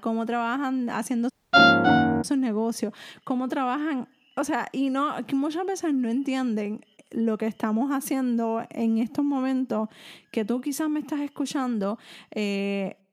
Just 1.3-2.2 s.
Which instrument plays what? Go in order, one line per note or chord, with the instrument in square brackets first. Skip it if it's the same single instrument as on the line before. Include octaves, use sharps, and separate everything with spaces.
[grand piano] G#2 F3 A#3 C#4 [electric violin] F5
[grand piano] F#2 D#3 A#3 [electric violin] F#5